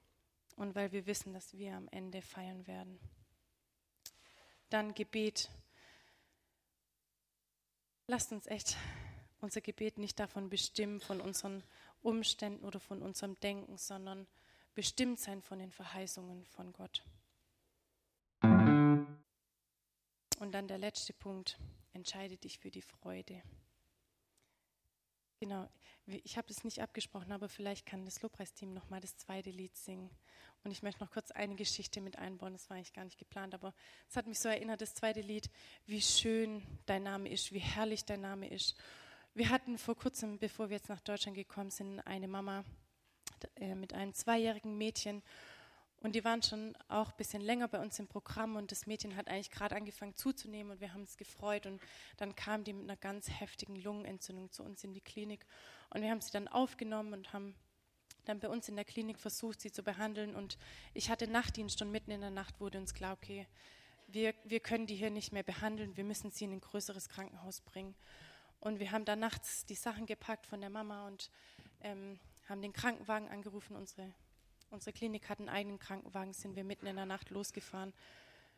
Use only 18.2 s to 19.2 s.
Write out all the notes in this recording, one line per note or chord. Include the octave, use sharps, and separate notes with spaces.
A2
F#2
A2
D3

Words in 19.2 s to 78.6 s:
Und dann der letzte Punkt, entscheide dich für die Freude. Genau, ich habe das nicht abgesprochen, aber vielleicht kann das Lobpreisteam noch mal das zweite Lied singen. Und ich möchte noch kurz eine Geschichte mit einbauen, das war eigentlich gar nicht geplant, aber es hat mich so erinnert, das zweite Lied, wie schön dein Name ist, wie herrlich dein Name ist. Wir hatten vor kurzem, bevor wir jetzt nach Deutschland gekommen sind, eine Mama äh, mit einem zweijährigen Mädchen und die waren schon auch ein bisschen länger bei uns im Programm und das Mädchen hat eigentlich gerade angefangen zuzunehmen und wir haben es gefreut. Und dann kam die mit einer ganz heftigen Lungenentzündung zu uns in die Klinik. Und wir haben sie dann aufgenommen und haben dann bei uns in der Klinik versucht, sie zu behandeln. Und ich hatte Nachtdienst und mitten in der Nacht wurde uns klar, okay, wir, wir können die hier nicht mehr behandeln, wir müssen sie in ein größeres Krankenhaus bringen. Und wir haben dann nachts die Sachen gepackt von der Mama und ähm, haben den Krankenwagen angerufen. Unsere, unsere Klinik hat einen eigenen Krankenwagen, sind wir mitten in der Nacht losgefahren.